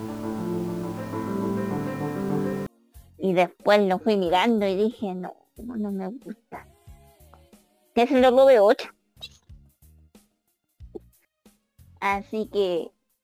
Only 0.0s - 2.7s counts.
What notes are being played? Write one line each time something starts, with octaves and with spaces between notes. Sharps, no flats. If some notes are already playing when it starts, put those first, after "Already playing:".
Already playing: A2
D4
A2
F3
A2
D4
A2
C4
A2
G3
A2
C4
D3
C4
D3
G3
D3
C4